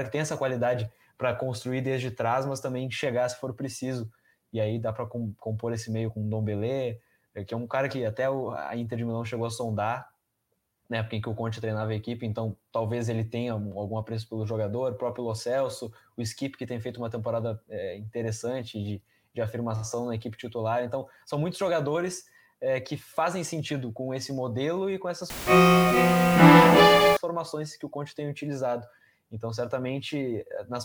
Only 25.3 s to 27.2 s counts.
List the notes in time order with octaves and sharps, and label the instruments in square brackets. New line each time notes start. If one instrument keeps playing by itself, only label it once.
[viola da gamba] F3 F#4 D#5
F3 B3
[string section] E3 D4
G#4 D5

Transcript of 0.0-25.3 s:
que tem essa qualidade para construir desde trás, mas também chegar se for preciso. E aí dá para compor esse meio com o Dom Belé, é, que é um cara que até a Inter de Milão chegou a sondar, na época em que o Conte treinava a equipe, então talvez ele tenha algum apreço pelo jogador, o próprio Lo Celso, o Skip, que tem feito uma temporada é, interessante de, de afirmação na equipe titular. Então, são muitos jogadores é, que fazem sentido com esse modelo e com essas